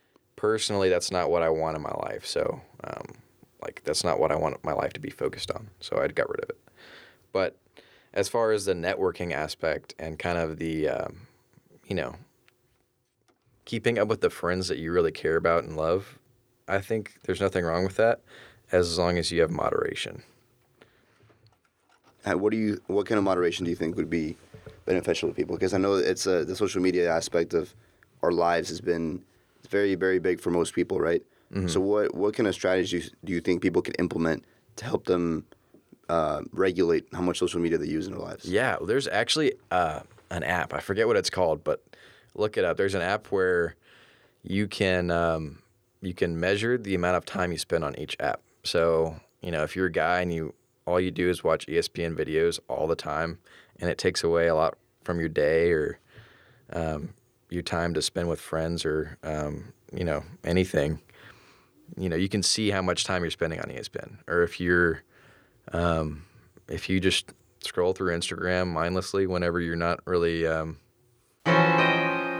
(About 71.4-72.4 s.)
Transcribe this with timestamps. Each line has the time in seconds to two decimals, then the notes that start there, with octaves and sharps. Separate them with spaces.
71.46 E3 F3 C#4 F#4 A4 C5
71.78 D#5 G5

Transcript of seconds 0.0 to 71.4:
personally that's not what I want in my life. So um, like that's not what I want my life to be focused on. So I'd got rid of it. But as far as the networking aspect and kind of the um, you know keeping up with the friends that you really care about and love, I think there's nothing wrong with that as long as you have moderation. What do you? What kind of moderation do you think would be beneficial to people? Because I know it's uh, the social media aspect of our lives has been very, very big for most people, right? So, what what kind of strategies do you think people can implement to help them uh, regulate how much social media they use in their lives? Yeah, well, there's actually uh, an app. I forget what it's called, but look it up. There's an app where you can um, you can measure the amount of time you spend on each app. So you know, if you're a guy and you all you do is watch ESPN videos all the time, and it takes away a lot from your day or um, your time to spend with friends or um, you know anything. You know, you can see how much time you're spending on ESPN, or if you're um, if you just scroll through Instagram mindlessly whenever you're not really um,